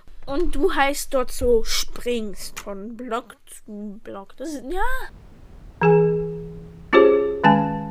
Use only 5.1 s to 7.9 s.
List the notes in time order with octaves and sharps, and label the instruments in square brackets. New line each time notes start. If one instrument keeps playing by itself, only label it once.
[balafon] E3 G#4 G#5
C#4 F4 G4 G#4 C5 C#5
D#3 G#3 C#4 G#5 A5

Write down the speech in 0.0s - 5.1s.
und du heißt dort so springst von Block zu Block. Das ist, ja,